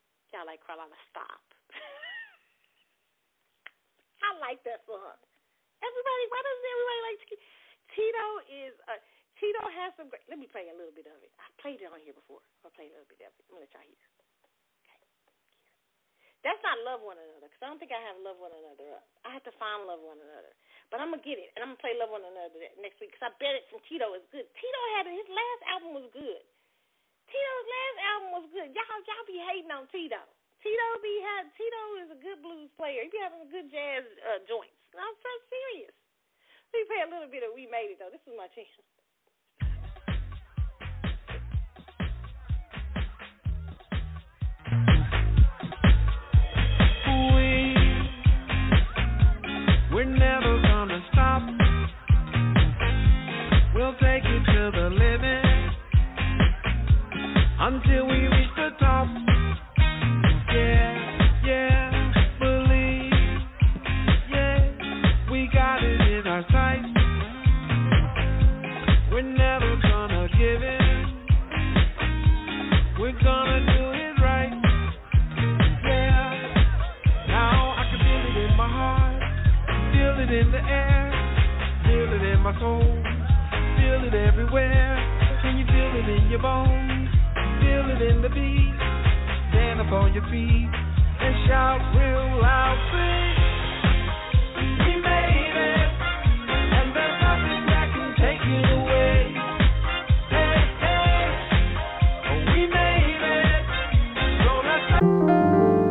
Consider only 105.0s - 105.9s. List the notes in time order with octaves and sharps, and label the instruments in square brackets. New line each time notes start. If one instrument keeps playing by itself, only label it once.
[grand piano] F3 G4
D#4
F4
G2
G4
A3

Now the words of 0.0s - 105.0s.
Y'all like Carolina, stop. I like that song. Everybody, why doesn't everybody like Tito? Tito is a Tito has some great. Let me play a little bit of it. I played it on here before. I'll play a little bit of it. I'm gonna let y'all hear. Okay. That's not love one another because I don't think I have love one another up. I have to find love one another, but I'm gonna get it and I'm gonna play love one another next week because I bet it from Tito is good. Tito had his last album was good. Tito's last album was good. Y'all y'all be hating on Tito. Tito be had Tito is a good blues player. He be having good jazz uh, joints. I'm so serious. Me play a little bit of We Made It though. This is my chance. We're never the limit until your bones? Feel it in the beat. Stand up on your feet and shout real loud, sing.